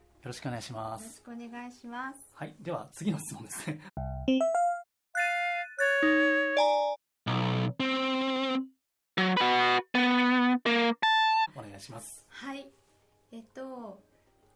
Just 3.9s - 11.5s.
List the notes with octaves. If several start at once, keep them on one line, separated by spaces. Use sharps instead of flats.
C2
C4
E5
F5
F5 F#6 A6 D#7
C#5 F#6 A6
D#4
D5 G#5 A#5
B1
C4
F#3
F#4 B4
B3
A#3
A5